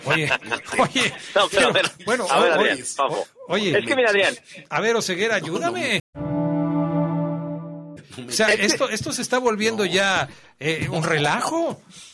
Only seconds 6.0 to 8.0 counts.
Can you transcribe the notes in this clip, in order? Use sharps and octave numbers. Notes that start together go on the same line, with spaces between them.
E3 D4